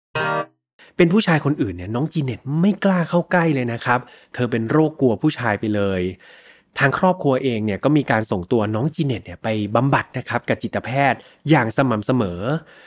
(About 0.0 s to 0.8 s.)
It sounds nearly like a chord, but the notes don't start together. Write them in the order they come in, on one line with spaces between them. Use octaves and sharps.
D#3 G3 A#3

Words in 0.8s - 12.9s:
เป็นผู้ชายคนอื่นเนี่ยน้องจีเน็ตไม่กล้าเข้าใกล้เลยนะครับเธอเป็นโรคกลัวผู้ชายไปเลยทางครอบครัวเองเนี่ยก็มีการส่งตัวน้องจีเน็ตเนี่ยไปบำบัดนะครับกับจิตแพทย์อย่างสม่ำเสมอ